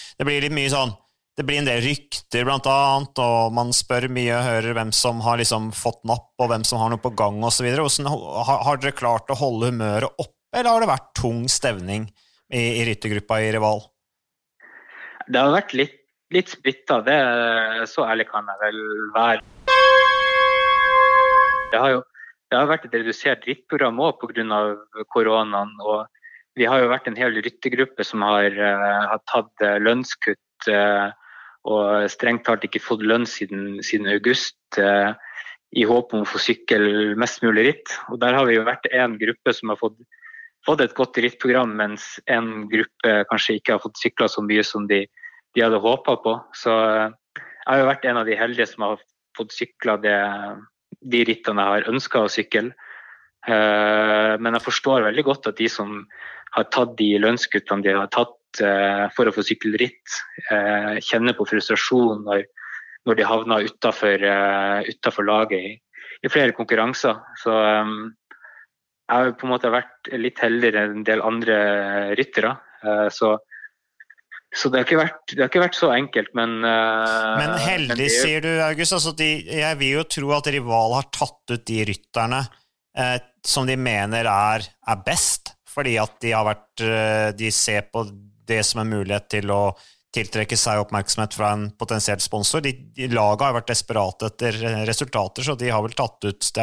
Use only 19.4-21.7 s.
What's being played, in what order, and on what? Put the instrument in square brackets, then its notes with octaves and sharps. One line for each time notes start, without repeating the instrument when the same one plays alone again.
[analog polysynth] C5 C6 C#6 G#6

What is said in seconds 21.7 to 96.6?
Det har jo det har vært et redusert rittprogram òg pga. koronaen. og Vi har jo vært en hel ryttergruppe som har, uh, har tatt uh, lønnskutt uh, og strengt tatt ikke fått lønn siden, siden august i håp om å få sykle mest mulig ritt. Og Der har vi jo vært en gruppe som har fått, fått et godt rittprogram, mens en gruppe kanskje ikke har fått sykla så mye som de, de hadde håpa på. Så jeg har jo vært en av de heldige som har fått sykla det de rittene jeg har ønska å sykle. Uh, men jeg forstår veldig godt at de som har tatt de lønnskuttene de har tatt uh, for å få sykle ritt, uh, kjenner på frustrasjon når, når de havner utafor laget i, i, flere konkurranser. Så jeg har på en måte vært litt heldigere enn en del andre ryttere. så så det har, vært, det har ikke vært så enkelt, men uh, Men heldig, men det, sier du, August. Altså de, jeg vil jo tro at Rival har tatt ut de rytterne eh, som de mener er, er, best, fordi at de har vært eh, De ser på det som en mulighet til å tiltrekke seg oppmerksomhet fra en potensiell sponsor. De, de Laget har vært desperate etter resultater, så de har vel tatt ut Det